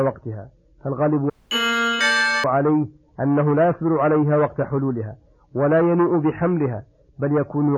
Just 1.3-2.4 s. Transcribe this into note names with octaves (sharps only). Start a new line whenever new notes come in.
A#3 F#7
D5 A5 G6 A#6 C#7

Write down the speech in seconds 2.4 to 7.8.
عليه أنه لا يصبر عليها وقت حلولها ولا ينوء بحملها بل يكون